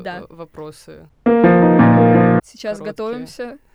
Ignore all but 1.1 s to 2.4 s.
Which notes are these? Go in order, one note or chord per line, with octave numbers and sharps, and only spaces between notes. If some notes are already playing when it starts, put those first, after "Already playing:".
A#3
F3
D#4
A#2
A#3
F3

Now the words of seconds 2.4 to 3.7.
Сейчас Короткие. готовимся